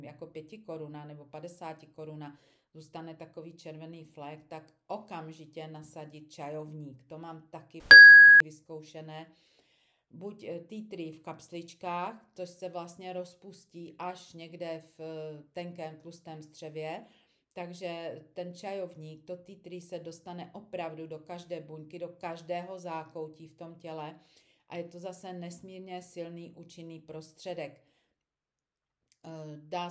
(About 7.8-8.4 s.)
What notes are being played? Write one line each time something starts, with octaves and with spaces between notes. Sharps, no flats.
G#6